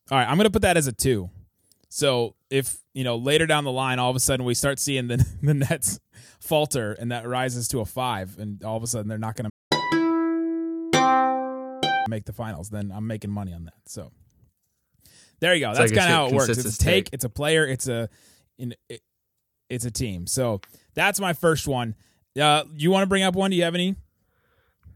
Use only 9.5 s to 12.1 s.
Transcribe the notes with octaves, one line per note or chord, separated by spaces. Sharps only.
B5
E4
C4 D6
G5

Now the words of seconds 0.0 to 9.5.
All right, I'm gonna put that as a two. So if you know later down the line, all of a sudden we start seeing the the Nets falter and that rises to a five, and all of a sudden they're not gonna